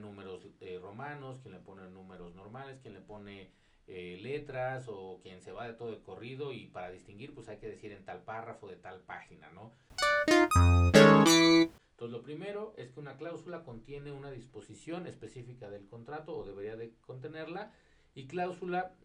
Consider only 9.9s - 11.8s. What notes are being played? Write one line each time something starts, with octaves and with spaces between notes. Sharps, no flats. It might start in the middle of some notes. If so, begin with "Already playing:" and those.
D5 F#5
D#4 F4
F2 D#6
D#3 G3 G#3 C#4 A4 C#5
E3 D6 B6 C#7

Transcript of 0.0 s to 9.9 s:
números eh, romanos, quien le pone números normales, quien le pone eh, letras o quien se va de todo el corrido y para distinguir pues hay que decir en tal párrafo de tal página, ¿no?